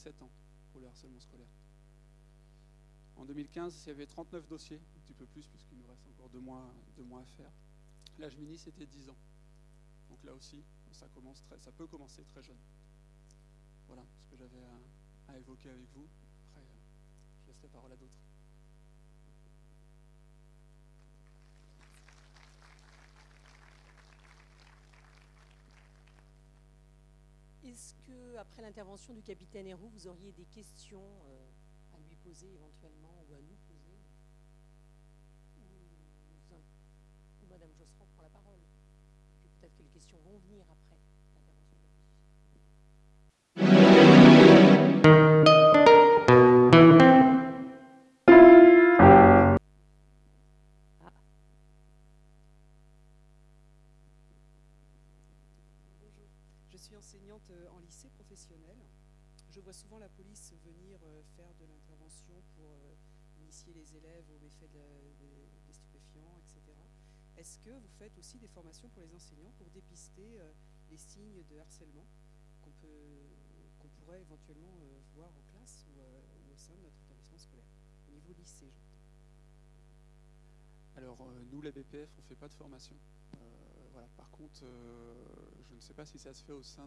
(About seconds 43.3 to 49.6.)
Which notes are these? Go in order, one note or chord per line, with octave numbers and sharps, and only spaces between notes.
D#3 F#3 G3 B3 C#4 E4
D#3
D#5
D4
A#4
B2
E3
C4
E4 F4
F#1 G4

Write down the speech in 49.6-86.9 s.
la Ah. Bonjour, je suis enseignante euh, en lycée professionnel. Je vois souvent la police venir euh, faire de l'intervention pour euh, initier les élèves aux méfaits des, stupéfiants, etc. Est-ce que vous faites aussi des formations pour les enseignants pour dépister les signes de harcèlement qu'on peut, pourrait éventuellement euh, voir en classe ou, euh, ou au sein de notre établissement scolaire, au niveau lycée j'entends. Alors, euh, nous, la BPF, on ne fait pas de formation. Voilà. Par contre, je ne sais pas si ça se fait au sein